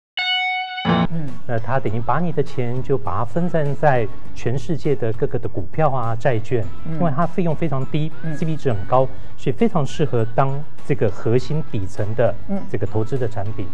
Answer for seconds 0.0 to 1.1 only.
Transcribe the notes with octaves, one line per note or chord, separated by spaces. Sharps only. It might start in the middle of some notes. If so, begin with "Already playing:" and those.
F#5
F2 A#2 E3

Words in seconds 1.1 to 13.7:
嗯，那它等于把你的钱就把它分散在全世界的各个的股票啊、债券。因为它费用非常低，CP 值很高，所以非常适合当这个核心底层的这个投资的产品。